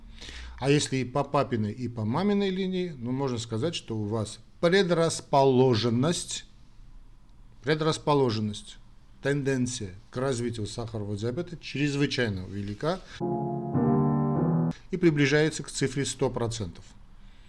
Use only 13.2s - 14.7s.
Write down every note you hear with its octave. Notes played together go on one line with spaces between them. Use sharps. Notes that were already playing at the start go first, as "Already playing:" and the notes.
Already playing: D2 C#3 F3
D#2 D3 G3 A#3
E2 B2 F#3